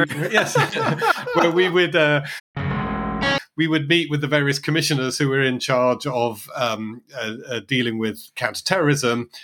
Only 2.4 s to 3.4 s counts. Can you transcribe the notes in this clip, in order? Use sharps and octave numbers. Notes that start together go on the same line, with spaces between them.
F#2 C#3
E1 A1 G#3
B2 D#3 C#4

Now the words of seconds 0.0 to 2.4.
We, yes, where we would uh,